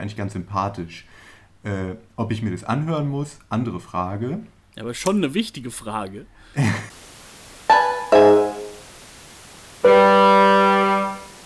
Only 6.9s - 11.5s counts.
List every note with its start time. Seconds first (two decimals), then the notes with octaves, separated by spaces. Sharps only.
7.70 B4 G#5 A5
8.12 G#2 E5 G#5
9.85 G3 B4